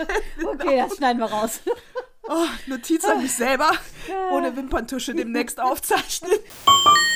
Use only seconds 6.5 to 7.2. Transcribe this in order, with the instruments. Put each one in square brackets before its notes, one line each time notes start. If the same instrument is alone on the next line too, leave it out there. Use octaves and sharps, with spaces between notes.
[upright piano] C#6 [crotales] G7
[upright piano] D6
[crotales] A#6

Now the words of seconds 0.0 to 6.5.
Okay, das schneiden wir raus. Oh, Notiz an mich selber. Ohne Wimperntusche demnächst aufzeichnen.